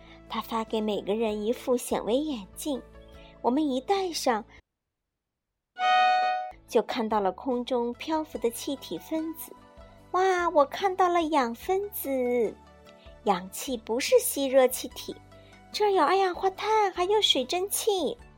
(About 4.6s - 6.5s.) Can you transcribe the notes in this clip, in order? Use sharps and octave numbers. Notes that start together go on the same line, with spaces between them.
D#5 F#5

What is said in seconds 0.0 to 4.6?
他发给每个人一副显微眼镜，我们一戴上。